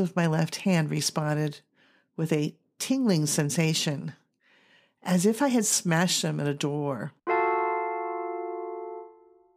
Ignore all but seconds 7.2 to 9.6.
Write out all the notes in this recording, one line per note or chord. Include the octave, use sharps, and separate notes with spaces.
F4 F#4 A4 F5 A5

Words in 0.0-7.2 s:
of my left hand responded with a tingling sensation as if I had smashed them at a door